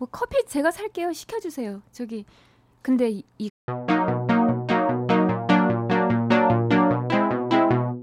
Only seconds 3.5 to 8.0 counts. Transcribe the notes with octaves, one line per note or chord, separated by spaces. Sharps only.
B2
F#3 A#3 D#4
B2
F#3 A#3 D#4
B2
F#3 A#3 D#4
B2
F#3 A#3 D#4
A#2
F#3 A#3 D4
A#2
F#3 A#3 D4
A#2
F#3 A#3 D4
A#2
F#3 A#3 D4
B2
G#3 C4 E4
B2
G#3 C4 E4
B2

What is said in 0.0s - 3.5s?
뭐 커피 제가 살게요. 시켜주세요. 저기 근데 이, 이